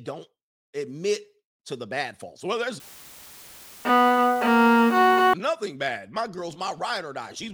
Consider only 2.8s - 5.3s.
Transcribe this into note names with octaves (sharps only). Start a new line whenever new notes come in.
B3
A#3
F#4